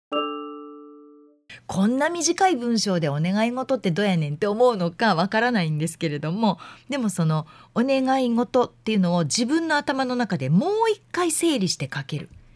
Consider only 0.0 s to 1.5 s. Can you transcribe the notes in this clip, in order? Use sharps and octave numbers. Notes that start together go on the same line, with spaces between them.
D4 A4 D5 D6 E6 F7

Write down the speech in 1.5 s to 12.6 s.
こんな短い文章でお願い事ってどうやねんって思うのかわからないんですけれどもでもそのお願い事っていうのを自分の頭の中でもう一回整理して書ける。